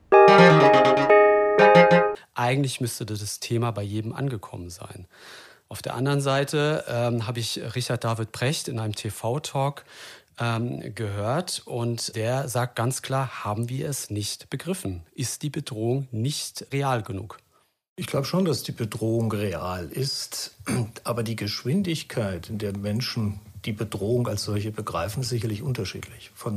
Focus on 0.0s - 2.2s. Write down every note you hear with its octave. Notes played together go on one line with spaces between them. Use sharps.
G4 A#4 D#5 G#5
G3
F3
D#3
C#3 G#4 D#5 G#5
C3
C3
C#3
G#4 D#5 G#5
G3 G#4 C5 D#5 G#5
F3
F3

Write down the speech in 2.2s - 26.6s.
eigentlich müsste das Thema bei jedem angekommen sein. Auf der anderen Seite ähm, habe ich Richard David Precht in einem TV-Talk ähm, gehört und der sagt ganz klar, haben wir es nicht begriffen? Ist die Bedrohung nicht real genug? Ich glaube schon, dass die Bedrohung real ist, aber die Geschwindigkeit, in der Menschen die Bedrohung als solche begreifen, ist sicherlich unterschiedlich von